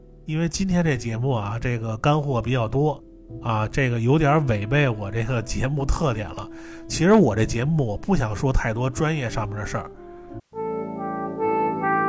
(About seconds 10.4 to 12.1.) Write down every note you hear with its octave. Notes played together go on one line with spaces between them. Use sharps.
A1 A2 G3 A4
G4
A1 G2 E3 A4
G4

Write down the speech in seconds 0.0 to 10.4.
因为今天这节目啊，这个干货比较多啊，这个有点违背我这个节目特点了。其实我这节目我不想说太多专业上面的事儿